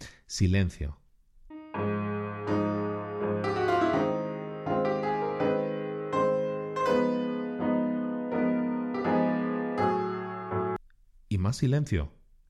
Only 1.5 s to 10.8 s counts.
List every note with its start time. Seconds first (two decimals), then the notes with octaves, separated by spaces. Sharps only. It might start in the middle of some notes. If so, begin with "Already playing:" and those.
Already playing: D#4
1.74 G#2 F3 G#3
2.47 G#2 F3 G#3 D#4
3.20 G#2 F3 G#3
3.44 G4
3.56 F#4
3.68 F4
3.81 E4
3.93 D#3 G#3 C4 D#4
4.66 D#3 G#3 C4 F4
4.85 G4
5.03 G#4
5.22 A#4
5.40 D#3 G#3 C4 B4
6.13 D#3 G#3 C4 C5
6.76 C5
6.86 F3 G#3 B3 D#4 B4
7.59 F3 G#3 B3 D#4
8.32 F3 G#3 B3 D#4 A#4
8.94 G4
9.04 F3 G#3 B3 D#4 G#4
9.78 A2 F#3 A3 G#4
10.51 A2 F#3 A3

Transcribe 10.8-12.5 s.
Y más silencio.